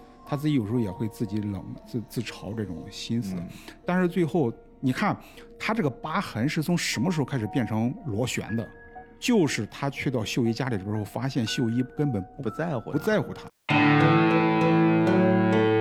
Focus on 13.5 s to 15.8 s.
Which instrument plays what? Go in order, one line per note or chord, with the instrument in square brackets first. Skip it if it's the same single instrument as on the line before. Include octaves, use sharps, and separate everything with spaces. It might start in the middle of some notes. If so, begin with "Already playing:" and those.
[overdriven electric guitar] A2 [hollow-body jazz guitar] D3
[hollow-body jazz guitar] E3
E3
E3
F#3
A3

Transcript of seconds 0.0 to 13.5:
他自己有时候也会自己冷自自嘲这种心思，但是最后你看他这个疤痕是从什么时候开始变成螺旋的？就是他去到秀一家里的时候，发现秀一根本不在乎，不在乎他。